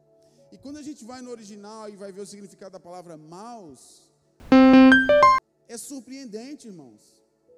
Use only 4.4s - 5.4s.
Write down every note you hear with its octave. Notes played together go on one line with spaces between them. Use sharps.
C4
C4
G6
D5
C6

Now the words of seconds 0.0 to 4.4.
E quando a gente vai no original e vai ver o significado da palavra maus,